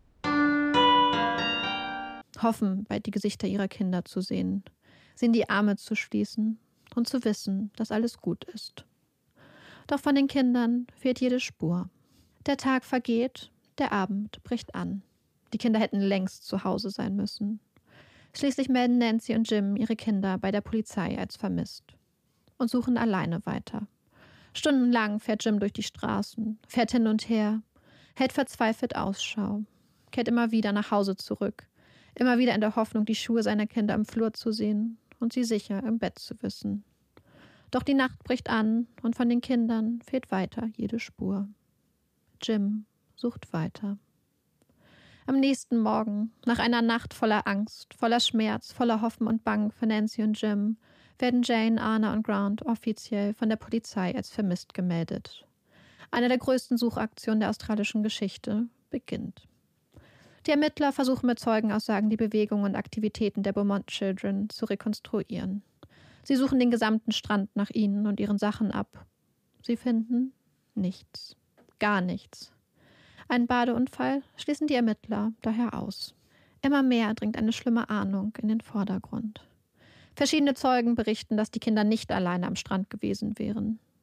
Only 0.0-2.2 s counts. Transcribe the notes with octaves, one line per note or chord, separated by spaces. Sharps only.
D4
B4
A#3
A#5
G5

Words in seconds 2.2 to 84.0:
hoffen, bald die Gesichter ihrer Kinder zu sehen, sie in die Arme zu schließen und zu wissen, dass alles gut ist. Doch von den Kindern fehlt jede Spur. Der Tag vergeht, der Abend bricht an. Die Kinder hätten längst zu Hause sein müssen. Schließlich melden Nancy und Jim ihre Kinder bei der Polizei als vermisst und suchen alleine weiter. Stundenlang fährt Jim durch die Straßen, fährt hin und her, hält verzweifelt Ausschau, kehrt immer wieder nach Hause zurück, immer wieder in der Hoffnung, die Schuhe seiner Kinder im Flur zu sehen und sie sicher im Bett zu wissen. Doch die Nacht bricht an und von den Kindern fehlt weiter jede Spur. Jim sucht weiter. Am nächsten Morgen, nach einer Nacht voller Angst, voller Schmerz, voller Hoffen und Bang für Nancy und Jim, werden Jane, Anna und Grant offiziell von der Polizei als vermisst gemeldet. Eine der größten Suchaktionen der australischen Geschichte beginnt. Die Ermittler versuchen mit Zeugenaussagen die Bewegungen und Aktivitäten der Beaumont Children zu rekonstruieren. Sie suchen den gesamten Strand nach ihnen und ihren Sachen ab. Sie finden nichts. Gar nichts. Ein Badeunfall schließen die Ermittler daher aus. Immer mehr dringt eine schlimme Ahnung in den Vordergrund. Verschiedene Zeugen berichten, dass die Kinder nicht alleine am Strand gewesen wären.